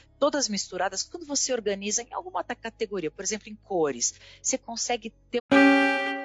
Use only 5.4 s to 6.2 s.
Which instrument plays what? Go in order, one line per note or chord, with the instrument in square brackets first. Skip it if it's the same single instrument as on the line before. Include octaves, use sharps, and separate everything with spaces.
[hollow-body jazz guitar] C#4 [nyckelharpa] G4